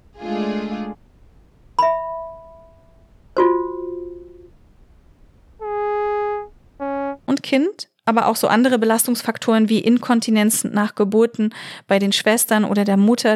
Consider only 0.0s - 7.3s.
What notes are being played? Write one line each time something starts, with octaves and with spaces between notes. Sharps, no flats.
G#3 A3 D4 F4 G#4
E5 B5
F4 F#4 C5
G#4
C#4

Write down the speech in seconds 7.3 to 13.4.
und Kind, aber auch so andere Belastungsfaktoren wie Inkontinenz nach Geburten bei den Schwestern oder der Mutter